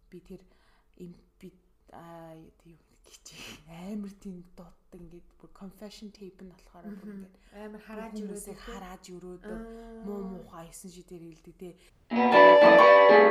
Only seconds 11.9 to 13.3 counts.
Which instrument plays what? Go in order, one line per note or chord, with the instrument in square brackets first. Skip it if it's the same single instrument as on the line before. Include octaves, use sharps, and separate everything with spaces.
[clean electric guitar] A#2 B3
[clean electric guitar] D3 F#3 B4 [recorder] D5 [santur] A5
[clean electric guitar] F#2 E3 A3 [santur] A5 D6 D#6
[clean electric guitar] G4 B4 G5 [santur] C#6
[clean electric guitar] G3 A3 C4 [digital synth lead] G#4